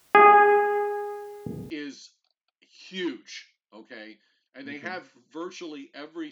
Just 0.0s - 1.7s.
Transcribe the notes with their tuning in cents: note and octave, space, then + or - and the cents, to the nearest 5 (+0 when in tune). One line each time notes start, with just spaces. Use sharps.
G#4 -15